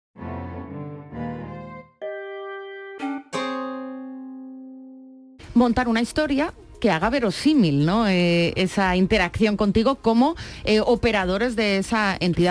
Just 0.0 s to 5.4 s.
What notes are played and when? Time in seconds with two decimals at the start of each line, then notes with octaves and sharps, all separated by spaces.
0.17 F2 A2 C3 A3 B3 C#4
0.66 G2 D3
1.12 D#2 A#2 G#3 F4 B4
1.47 C5
2.02 G4 D#5
3.00 C#4 D4 A4 G5
3.33 C4 G#4 C5 C#5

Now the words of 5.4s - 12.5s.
montar una historia que haga verosímil ¿no? Eh, esa interacción contigo como eh, operadores de esa entidad.